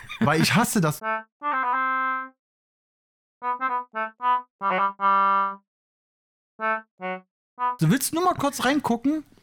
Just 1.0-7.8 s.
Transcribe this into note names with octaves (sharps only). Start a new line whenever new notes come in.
A3
D4
C4
B3
C4
B3
C4
B3
A3
B3
G3
F#3
G3
G3
A3
F#3
B3